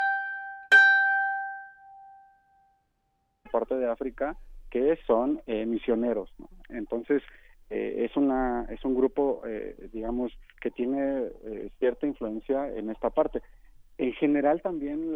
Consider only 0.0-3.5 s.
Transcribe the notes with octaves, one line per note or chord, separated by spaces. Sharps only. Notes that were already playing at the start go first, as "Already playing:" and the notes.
Already playing: G5
G5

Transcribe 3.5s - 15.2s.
parte de África que son misioneros. ¿no? Entonces, eh, es una es un grupo eh, digamos que tiene eh, cierta influencia en esta parte en general también